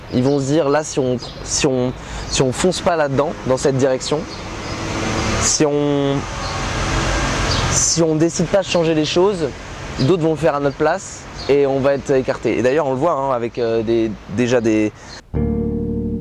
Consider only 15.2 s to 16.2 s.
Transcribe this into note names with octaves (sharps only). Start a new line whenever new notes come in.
D1 D2 A#3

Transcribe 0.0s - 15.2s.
Ils vont se dire là, si on, si on, si on fonce pas là-dedans, dans cette direction, si on, si on décide pas de changer les choses, d'autres vont le faire à notre place et on va être écarté. Et d'ailleurs, on le voit hein, avec euh, des, déjà des,